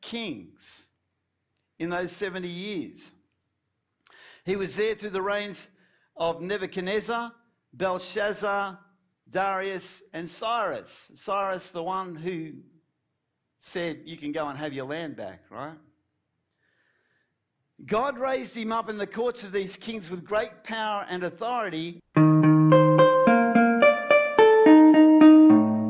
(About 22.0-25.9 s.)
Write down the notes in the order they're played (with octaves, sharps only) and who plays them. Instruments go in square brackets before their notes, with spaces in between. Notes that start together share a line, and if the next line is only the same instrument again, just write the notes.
[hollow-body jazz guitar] D#3
D#3
C5
C5
A#3
A#3
D5
D5
A4
D#4
D#4
D#4
A2